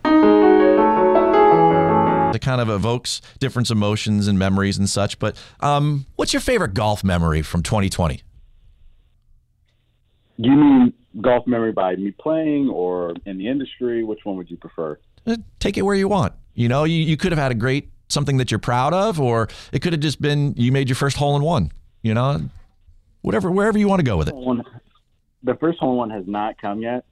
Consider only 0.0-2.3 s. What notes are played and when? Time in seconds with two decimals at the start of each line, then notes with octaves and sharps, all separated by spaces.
0.05 D#4
0.23 G#3
0.42 F#4
0.60 C#5
0.77 A3
0.97 F#3
1.15 E4
1.33 G#4
1.51 E3
1.70 F#2
1.89 A3
2.06 F#2